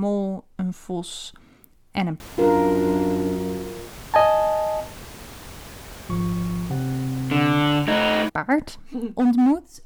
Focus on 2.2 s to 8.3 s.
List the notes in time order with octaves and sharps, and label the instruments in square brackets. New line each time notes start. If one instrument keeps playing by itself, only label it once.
[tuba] F#2 [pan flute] D4 [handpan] F4 A#4
[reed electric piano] D#5 G#5 A5
[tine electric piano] G#1 F3 C#6
C3 C4 F#5
[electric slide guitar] D3
[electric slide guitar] A3 D#4 [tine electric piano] B5 F#6 G#6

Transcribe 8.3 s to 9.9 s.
paard ontmoet.